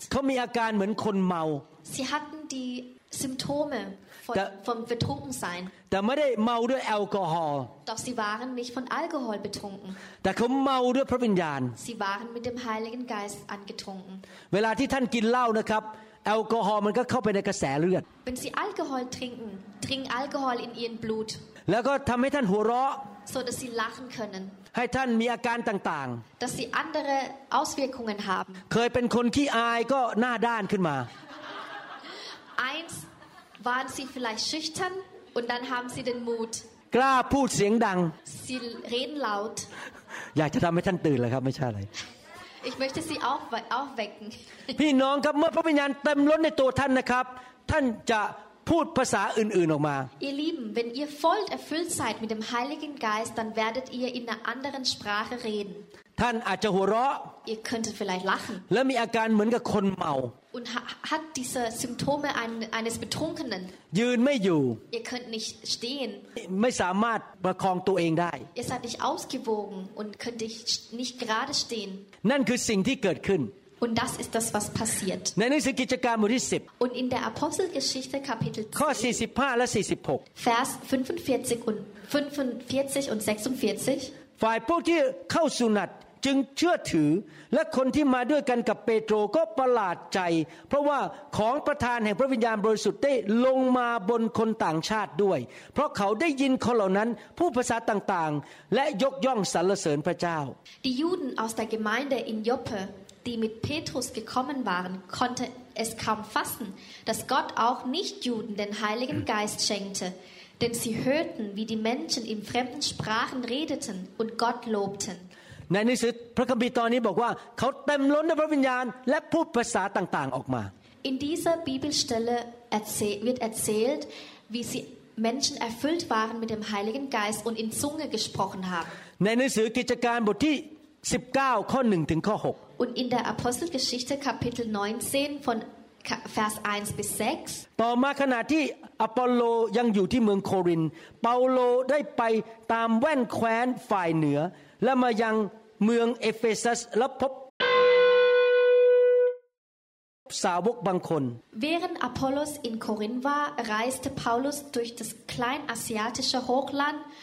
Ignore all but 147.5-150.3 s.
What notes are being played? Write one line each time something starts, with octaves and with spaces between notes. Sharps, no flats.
B4 C6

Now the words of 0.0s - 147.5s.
เขามีอาการเหมือนคนเมา Sie hatten die Symptome von, Da- vom Betrunkensein. แต่ไม่ได้เมาด้วยแอลกอฮอล์ Doch sie waren nicht von Alkohol betrunken. แต่เขาเมาด้วยพระวิญญาณ Sie waren mit dem Heiligen Geist angetrunken. เวลาที่ท่านกินเหล้านะครับ แอลกอฮอล์มันก็เข้าไปในกระแสเลือด Wenn sie Alkohol trinken, dringt Alkohol in ihren Blut, แล้วก็ทำให้ท่านหัวเราะ so dass sie lachen können, ให้ท่านมีอาการต่าง dass sie andere Auswirkungen haben. ๆเคยเป็นคนขี้อายก็หน้าด้านขึ้นมา Eins waren sie vielleicht schüchtern und dann haben sie den Mut. กล้าพูดเสียงดัง Sie reden laut. อยากจะทำให้ท่านตื่นเลยครับไม่ใช่อะไร Ich möchte sie aufwecken. พี่น้องครับเมื่อพระวิญญาณเต็มล้นในตัวท่านนะครับท่านจะพูดภาษาอื่นๆออกมา Ihr Lieben, wenn ihr voll erfüllt seid mit dem Heiligen Geist, dann werdet ihr in einer anderen Sprache reden. ท่านอาจจะหัวเราะ Ihr könntet vielleicht lachen และมีอาการเหมือนกับคนเมา und ha hat diese Symptome ein, eines Betrunkenen. ยืนไม่อยู่ Ihr könnt nicht stehen. ไม่สามารถประคองตัวเองได้ Ihr seid nicht ausgewogen und könnt nicht nicht gerade stehen. นั่นคือสิ่งที่เกิดขึ้น Und das ist das, was passiert. ในหนังสือกิจการบทที่ Und in der Apostelgeschichte Kapitel 10 ข้อ 10, 45 และ 46 Vers 45 und 45 und 46 ฝ่ายพวกที่ เข้าสุนัตจึงเชื่อถือและคนที่มาด้วยกันกับเปโตรก็ประหลาดใจเพราะว่าของประธานแห่งพระวิญญาณบริสุทธิ์ได้ลงมาบนคนต่างชาติด้วยเพราะเขาได้ยินคนเหล่านั้นผู้ภาษาต่างๆ และยกย่องสรรเสริญพระเจ้า Die Juden aus der Gemeinde in Joppe, die mit Petrus gekommen waren, konnte es kaum fassen, dass Gott auch Nichtjuden den Heiligen Geist schenkte. Denn sie hörten, wie die Menschen in fremden Sprachen redeten und Gott lobten. ในหนังสือพระคัมภีร์ตอนนี้บอกว่า เขาเต็มล้นด้วยพระวิญญาณ และพูดภาษาต่างๆออกมา In dieser Bibelstelle erzäh wird erzählt, wie sie Menschen erfüllt waren mit dem Heiligen Geist und in Zunge gesprochen haben. ในหนังสือกิจการบทที่ 19 ข้อ 1 ถึงข้อ 6 Und in der Apostelgeschichte Kapitel 19 von Ka- Vers 1 bis 6ต่อมาขณะที่ อปอลโลยังอยู่ที่เมืองโครินธ์เปาโลได้ไปตามแว่นแคว้นฝ่ายเหนือและมายังเมืองเอเฟซัสและพบ